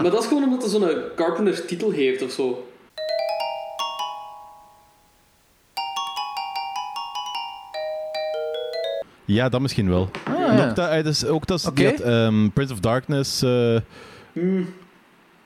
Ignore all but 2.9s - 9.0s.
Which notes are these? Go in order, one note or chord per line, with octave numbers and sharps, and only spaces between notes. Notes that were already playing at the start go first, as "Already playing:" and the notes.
D#5
E5
G5
G#5
G5 A#5
A#5 C#6
G#5 B5
G5 A#5
A#5 C#6
C#6
G#5 B5
G5 A#5
G5 A#5
G#5 B5
A#5 C#6
G#5 B5
B5
G5 A#5
D#5 G5
D#5 G5
A#4
B4
E5
C#5